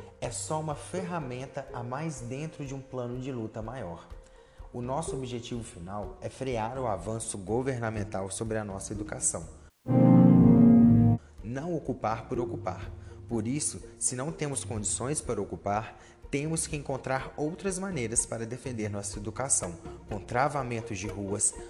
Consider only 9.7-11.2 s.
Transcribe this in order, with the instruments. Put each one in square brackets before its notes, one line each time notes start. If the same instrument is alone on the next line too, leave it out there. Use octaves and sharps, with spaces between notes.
[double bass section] B2 D3 D#3 F3 A#3 C4
G#1 E2 C#3 A#3
A1 D#3 A#3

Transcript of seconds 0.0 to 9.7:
é só uma ferramenta a mais dentro de um plano de luta maior. O nosso objetivo final é frear o avanço governamental sobre a nossa educação,